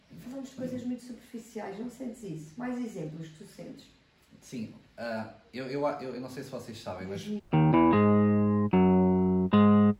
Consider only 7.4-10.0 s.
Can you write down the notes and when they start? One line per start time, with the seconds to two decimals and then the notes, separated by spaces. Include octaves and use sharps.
7.53 D#2 D#3
7.73 E2 E3
7.93 G#2 G#3
8.73 F#2 F#3
9.53 G#2 G#3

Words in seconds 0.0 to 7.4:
Falamos de coisas muito superficiais. Não sentes isso? Mais exemplos que tu sentes. Sim, ah, eu, eu, eu, não sei se vocês sabem, mas